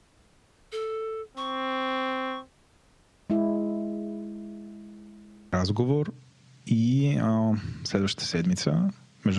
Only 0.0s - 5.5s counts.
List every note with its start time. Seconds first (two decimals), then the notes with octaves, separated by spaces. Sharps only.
0.72 A4
1.37 C4 C#6
3.30 G#3 E4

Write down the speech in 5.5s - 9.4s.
разговор и а, следващата седмица между